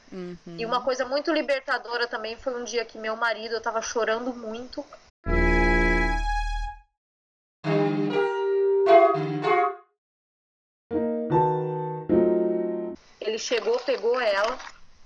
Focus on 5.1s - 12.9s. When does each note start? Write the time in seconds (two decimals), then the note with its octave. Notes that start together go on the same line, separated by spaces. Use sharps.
5.26 D#1 A#1 E4 G#5
7.64 D3 G3
8.10 G4 A#4
8.86 E4 F#4 G#4
9.14 D3
9.42 F4 F#4 G#4
10.91 A#3 D#4
11.30 D#3 F#4 B4 A5
12.09 F#3 A3 C4 D#4 F4